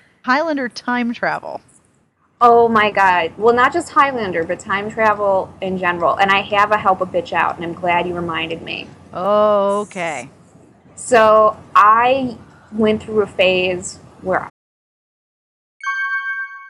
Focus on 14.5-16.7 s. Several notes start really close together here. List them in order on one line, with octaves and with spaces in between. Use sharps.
C#7 G6 C#6